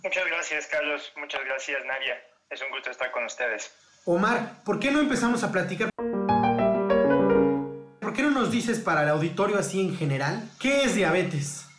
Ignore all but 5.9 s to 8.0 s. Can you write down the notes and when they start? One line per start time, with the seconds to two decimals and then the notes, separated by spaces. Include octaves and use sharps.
5.98 A#3
6.13 G3
6.29 A#2 G#5
6.43 A#3 G5
6.59 G3 E5
6.75 G3
6.89 A#3 C#5
7.04 C#3
7.10 B4
7.19 G3
7.30 A#4
7.35 C#3